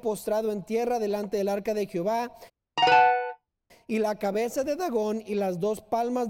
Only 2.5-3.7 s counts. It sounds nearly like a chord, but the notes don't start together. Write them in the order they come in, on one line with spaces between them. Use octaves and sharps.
A#5 F#5 B4 A5